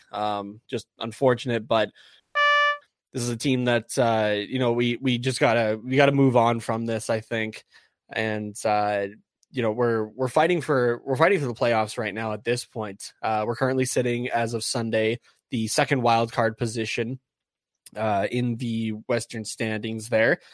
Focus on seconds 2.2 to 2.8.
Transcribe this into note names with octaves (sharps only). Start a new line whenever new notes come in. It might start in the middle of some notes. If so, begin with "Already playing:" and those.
D5